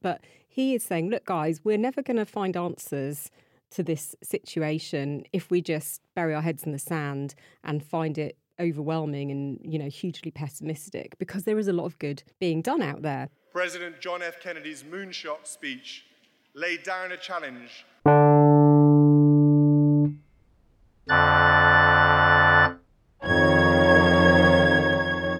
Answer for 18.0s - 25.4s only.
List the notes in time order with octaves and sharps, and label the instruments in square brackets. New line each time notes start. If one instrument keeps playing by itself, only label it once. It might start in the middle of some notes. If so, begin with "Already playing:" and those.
[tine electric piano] D3 D4
[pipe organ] F2 D3 F#6 A6
[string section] F2 D#3 C#5 G#6